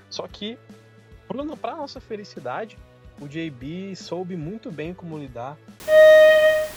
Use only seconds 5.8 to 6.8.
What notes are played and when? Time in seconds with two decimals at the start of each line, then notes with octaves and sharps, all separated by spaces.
5.90 D#5